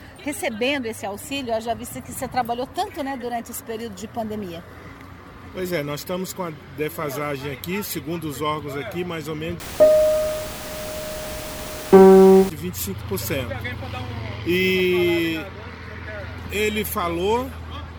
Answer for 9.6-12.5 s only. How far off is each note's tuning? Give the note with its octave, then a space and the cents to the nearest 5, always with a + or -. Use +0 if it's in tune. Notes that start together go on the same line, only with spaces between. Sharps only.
D#5 -15
G3 -45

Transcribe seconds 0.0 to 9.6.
recebendo esse auxílio? Já vi que você trabalhou tanto, né, durante esse período de pandemia. Pois é, nós estamos com a defasagem aqui, segundo os órgãos aqui, mais ou menos